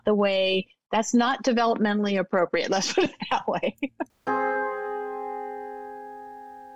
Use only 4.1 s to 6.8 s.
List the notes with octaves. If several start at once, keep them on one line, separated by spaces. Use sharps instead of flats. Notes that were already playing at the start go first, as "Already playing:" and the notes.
C4 G#4